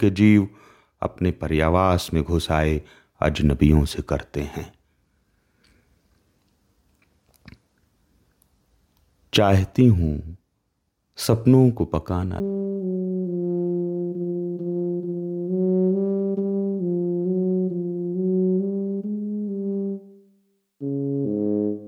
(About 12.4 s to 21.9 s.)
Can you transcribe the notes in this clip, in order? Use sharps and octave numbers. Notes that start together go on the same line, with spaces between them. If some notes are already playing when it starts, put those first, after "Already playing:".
Already playing: G3
F#3
F3
F3
F3
F3
F#3
G3
G3
F3
F#3
F3
F#3
G3
G#3
G3
C#3
G#2